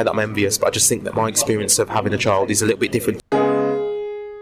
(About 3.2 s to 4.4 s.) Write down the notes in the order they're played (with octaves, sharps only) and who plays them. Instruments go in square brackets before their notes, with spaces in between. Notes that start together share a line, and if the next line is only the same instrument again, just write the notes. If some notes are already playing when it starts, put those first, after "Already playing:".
[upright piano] C#3 G#3 B3 G#4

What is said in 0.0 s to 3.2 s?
that I'm envious, but I just think that my experience of having a child is a little bit different